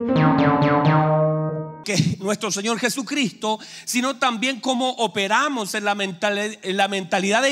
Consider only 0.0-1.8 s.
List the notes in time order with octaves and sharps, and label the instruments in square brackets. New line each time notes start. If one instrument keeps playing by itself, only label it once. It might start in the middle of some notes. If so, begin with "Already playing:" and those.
Already playing: [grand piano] A#3
C4
[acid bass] D#3
[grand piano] C#4
[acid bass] D3 [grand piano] D4
[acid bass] D3
[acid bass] D#3 [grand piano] D#4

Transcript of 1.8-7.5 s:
que es nuestro Señor Jesucristo, sino también cómo operamos en la, en la mentalidad de